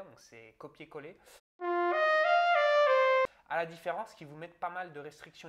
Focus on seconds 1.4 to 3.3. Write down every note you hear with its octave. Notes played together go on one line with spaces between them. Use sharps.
F4
D#5
F5
D5
C5